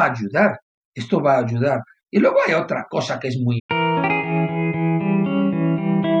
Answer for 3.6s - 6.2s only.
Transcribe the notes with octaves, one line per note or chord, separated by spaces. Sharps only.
E3 A#4
C#4
G4
G#4
E3
E3
E3
G3
C#4
E3
G3
E3 E4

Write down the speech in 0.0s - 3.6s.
a ayudar, esto va a ayudar. Y luego hay otra cosa que es muy